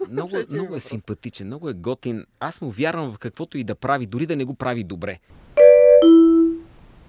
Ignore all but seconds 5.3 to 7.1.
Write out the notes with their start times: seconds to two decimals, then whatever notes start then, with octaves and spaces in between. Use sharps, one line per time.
5.57 B4 D5
6.02 E4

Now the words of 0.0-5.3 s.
Много, много е симпатичен, много е готин. Аз му вярвам в каквото и да прави, дори да не го прави добре.